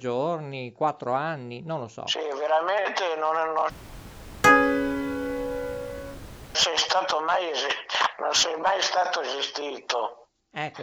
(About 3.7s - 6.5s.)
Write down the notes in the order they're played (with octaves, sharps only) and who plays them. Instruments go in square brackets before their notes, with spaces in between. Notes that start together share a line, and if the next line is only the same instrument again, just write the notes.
[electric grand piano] C#4 B4 [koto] G#4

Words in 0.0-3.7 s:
giorni, quattro anni, non lo so. Sì, veramente non, non